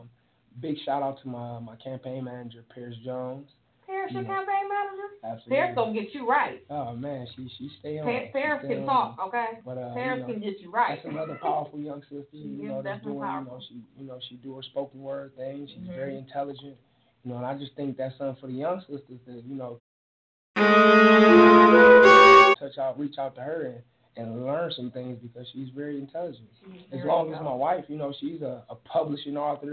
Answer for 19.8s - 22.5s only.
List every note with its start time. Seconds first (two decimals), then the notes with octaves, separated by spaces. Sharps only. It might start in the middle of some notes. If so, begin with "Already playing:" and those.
20.56 G#3 A3
21.28 F4
21.71 B4
22.03 G4 C#5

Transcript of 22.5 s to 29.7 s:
touch out, reach out to her and and learn some things because she's very intelligent. She's As very long as my wife, you know, she's a, a publishing author.